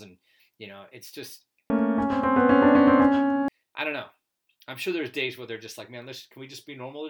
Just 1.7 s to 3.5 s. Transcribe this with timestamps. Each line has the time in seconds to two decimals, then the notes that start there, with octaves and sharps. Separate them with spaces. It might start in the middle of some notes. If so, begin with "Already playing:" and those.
Already playing: A3 A#3 C#4
1.98 C#4
2.10 C4
2.23 C4
2.36 B3
2.49 C#4
2.62 D4
2.75 C#4
2.87 C4
3.00 C#4